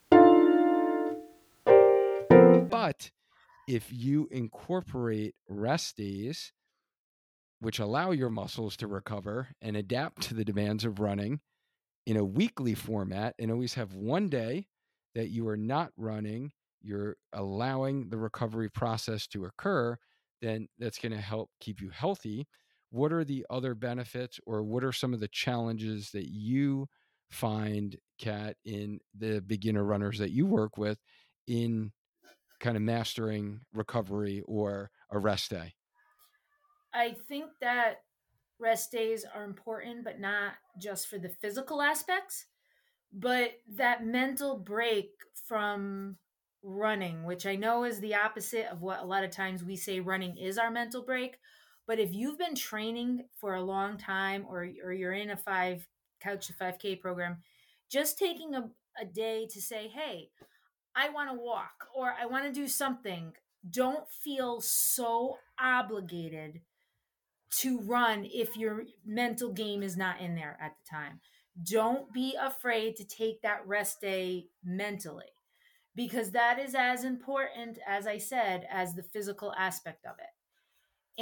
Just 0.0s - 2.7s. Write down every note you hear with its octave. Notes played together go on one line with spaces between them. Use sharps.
D4 D#4 F4 A4 F5
G4 A#4 C5 D5
F3 B3 C4 A4 A#4 C5